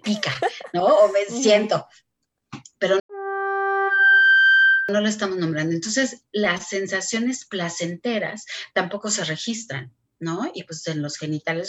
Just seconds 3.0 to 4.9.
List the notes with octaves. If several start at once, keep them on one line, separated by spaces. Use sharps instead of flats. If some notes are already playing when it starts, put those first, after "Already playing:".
G4
G6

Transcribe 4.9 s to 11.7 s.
no lo estamos nombrando. Entonces, las sensaciones placenteras tampoco se registran. ¿No? Y pues en los genitales